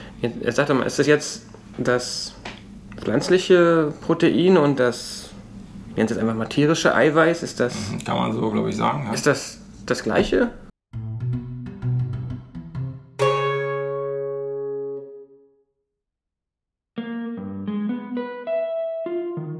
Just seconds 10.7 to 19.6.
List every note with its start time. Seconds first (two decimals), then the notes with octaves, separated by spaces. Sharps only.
10.93 A2
11.20 B2
11.33 B3
11.66 G3
11.82 B2
11.99 G#2
12.13 G2
12.30 B3
12.55 E3
12.75 C3
13.19 C#3 C#5
16.98 A#3
17.37 G2
17.68 G#3
17.89 B3
18.17 B4
18.47 E5
19.06 F4
19.37 D#3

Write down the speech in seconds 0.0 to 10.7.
Jetzt, sag doch mal, ist das jetzt das pflanzliche Protein und das, nennt es einfach mal tierische Eiweiß, ist das... Mhm, kann man so, glaube ich, sagen. Ja. Ist das das gleiche